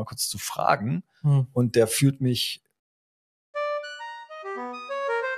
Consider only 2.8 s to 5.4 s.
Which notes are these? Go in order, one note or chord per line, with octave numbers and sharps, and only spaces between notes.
D5
F#6
A#5
D#5
G4
B3
D#6
C#5
A#4
C5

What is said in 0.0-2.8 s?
kurz zu fragen. Hm. Und der führt mich